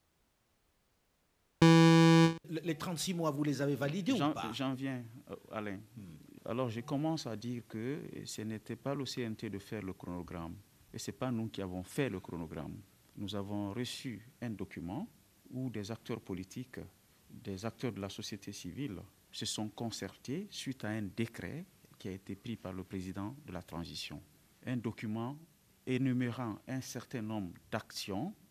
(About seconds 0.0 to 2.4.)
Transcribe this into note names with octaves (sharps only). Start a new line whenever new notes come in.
E3